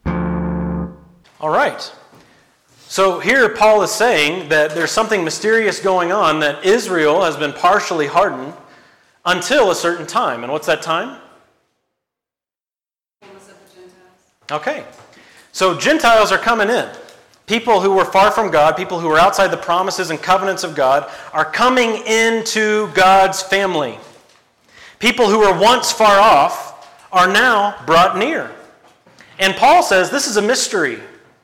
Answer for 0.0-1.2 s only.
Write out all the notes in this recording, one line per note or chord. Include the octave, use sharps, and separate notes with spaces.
D2 F3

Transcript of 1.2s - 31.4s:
All right. So here Paul is saying that there's something mysterious going on, that Israel has been partially hardened until a certain time. And what's that time? Fullness of the Gentiles. Okay. So Gentiles are coming in. People who were far from God, people who were outside the promises and covenants of God, are coming into God's family. People who were once far off are now brought near. And Paul says this is a mystery.